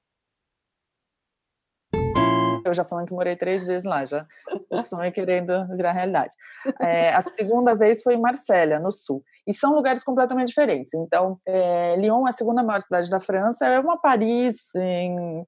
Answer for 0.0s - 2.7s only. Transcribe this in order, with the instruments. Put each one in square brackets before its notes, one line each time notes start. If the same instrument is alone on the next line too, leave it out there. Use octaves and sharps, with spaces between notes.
[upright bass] F1 B1 [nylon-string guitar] A4
[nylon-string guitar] A#2 C#4 E4 [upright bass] F3 [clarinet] C6